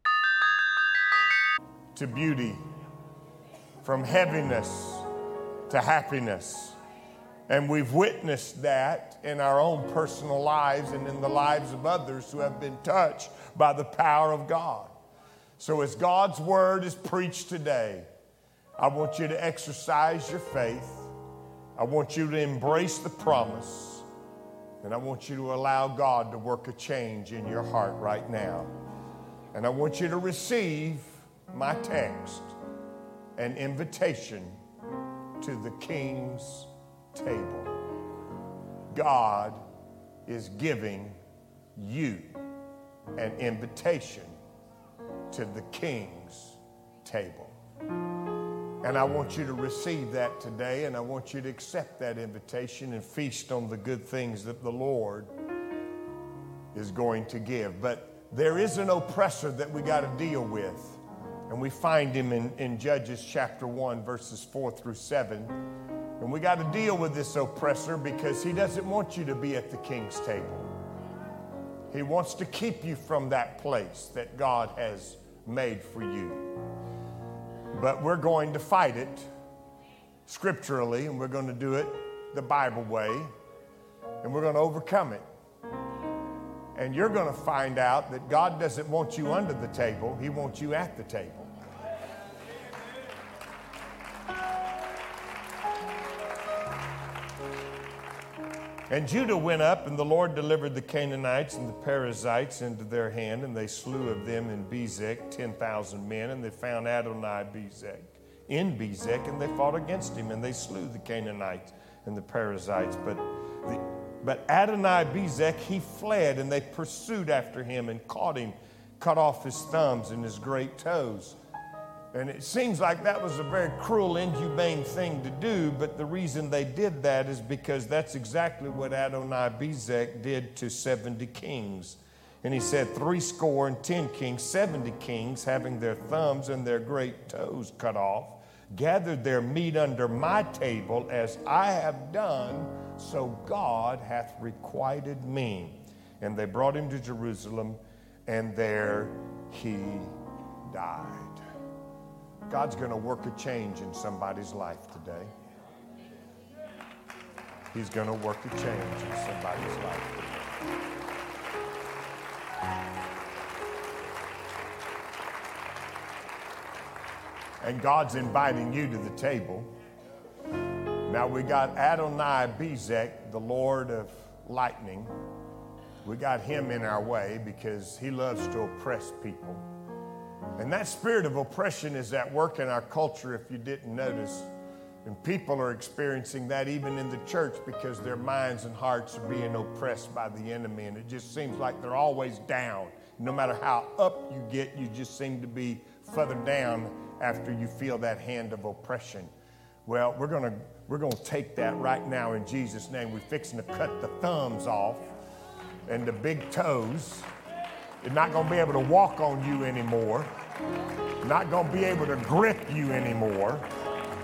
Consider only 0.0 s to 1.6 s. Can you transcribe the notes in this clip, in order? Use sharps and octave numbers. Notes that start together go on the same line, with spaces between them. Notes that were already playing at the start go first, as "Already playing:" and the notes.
D#6 A6
G6
D#6 G#6
G6
D#6 G6
G6 B6
D#6 B6
G6 C#7